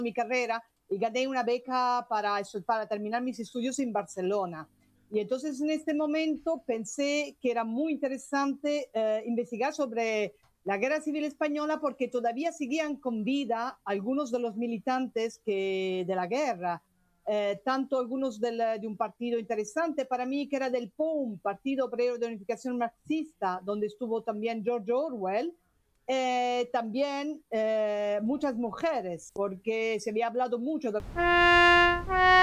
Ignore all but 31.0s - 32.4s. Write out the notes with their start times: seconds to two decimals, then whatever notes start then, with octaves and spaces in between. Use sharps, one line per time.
31.18 F4
32.10 F#4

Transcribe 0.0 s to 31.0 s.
mi carrera y gané una beca para, para terminar mis estudios en Barcelona. Y entonces en este momento pensé que era muy interesante eh, investigar sobre la guerra civil española porque todavía seguían con vida algunos de los militantes que, de la guerra. Eh, tanto algunos del- de un partido interesante para mí que era del POUM, Partido Obrero de Unificación Marxista, donde estuvo también George Orwell, eh, también eh, muchas mujeres, porque se había hablado mucho de